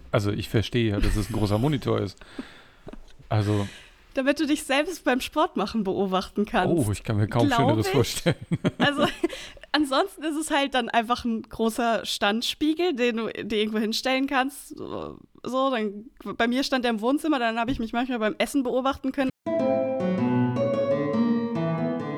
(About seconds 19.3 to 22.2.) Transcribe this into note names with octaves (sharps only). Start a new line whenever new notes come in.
E4
C4
F#3
B2
C#5
C#5
D3
A#3
E3
B3
D3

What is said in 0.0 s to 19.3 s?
Also ich verstehe ja, dass es ein großer Monitor ist. Also. Damit du dich selbst beim Sport machen beobachten kannst. Oh, ich kann mir kaum Schöneres vorstellen. Also ansonsten ist es halt dann einfach ein großer Standspiegel, den du dir irgendwo hinstellen kannst. So, dann bei mir stand der im Wohnzimmer, dann habe ich mich manchmal beim Essen beobachten können.